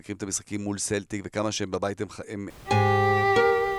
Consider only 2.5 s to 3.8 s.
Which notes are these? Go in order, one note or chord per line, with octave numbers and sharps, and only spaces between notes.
G#2 G4 G#5
A#4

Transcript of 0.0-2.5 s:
מכירים את המשחקים מול סלטיק וכמה שהם בבית הם, הם,